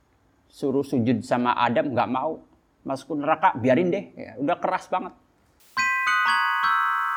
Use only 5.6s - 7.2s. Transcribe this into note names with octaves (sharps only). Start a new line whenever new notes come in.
C6 G6 B6 D#7
D#6 F#6 C#7 F#7
A#5 C#6 G#6 F#7
C#6 E6 G6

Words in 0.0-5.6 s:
Suruh sujud sama Adam nggak mau masuk neraka biarin deh. Ya, udah keras banget.